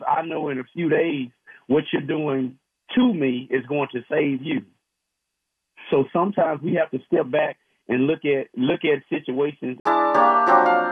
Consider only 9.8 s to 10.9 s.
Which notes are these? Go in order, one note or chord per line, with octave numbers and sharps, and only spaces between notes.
G#3 D4 E4 A5
A#3 D4 G4 C#5
F3 F#3 C4 D4
F5